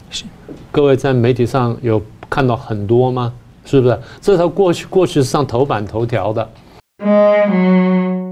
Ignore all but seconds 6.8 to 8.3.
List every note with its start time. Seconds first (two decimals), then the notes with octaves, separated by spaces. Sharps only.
7.02 G#3
7.51 F#3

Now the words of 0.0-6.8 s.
是，各位在媒体上有看到很多吗？是不是？这是他过去过去是上头版头条的。